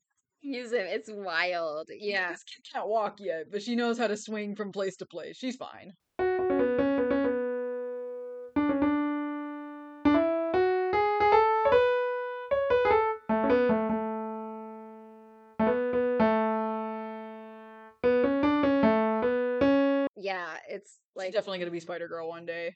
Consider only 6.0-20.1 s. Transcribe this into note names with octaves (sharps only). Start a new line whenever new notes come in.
F#4
F#4
C#4
B3
C#4
B3
C#4
B3
D4
C#4
D4
D4
E4
F#4
G#4
G#4
A4
C#5
B4
C#5
B4
G#4
A4
A3
C#4
B3
A3
A3
A3
B3
B3
A3
B3
C#4
D4
C#4
A3
B3
C#4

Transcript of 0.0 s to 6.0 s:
Use him. It's wild. Yeah, This kid can't walk yet, but she knows how to swing from place to place. She's fine.